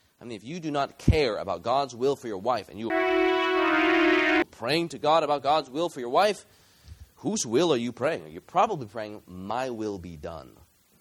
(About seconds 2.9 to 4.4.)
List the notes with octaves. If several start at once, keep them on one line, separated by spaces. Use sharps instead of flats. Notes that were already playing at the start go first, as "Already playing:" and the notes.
Already playing: E4 F#4
D#4 F4